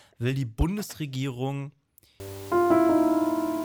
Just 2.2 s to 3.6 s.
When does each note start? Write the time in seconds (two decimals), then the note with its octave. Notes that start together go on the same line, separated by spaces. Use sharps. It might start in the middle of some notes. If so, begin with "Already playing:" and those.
Already playing: G2
2.52 F4
2.70 E4
2.89 D#4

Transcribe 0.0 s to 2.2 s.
will die Bundesregierung